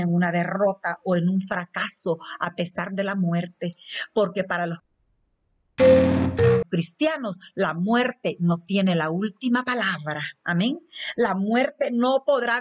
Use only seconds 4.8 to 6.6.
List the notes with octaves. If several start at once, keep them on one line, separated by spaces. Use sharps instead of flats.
F#2 C3 C5
B1 G2 A#4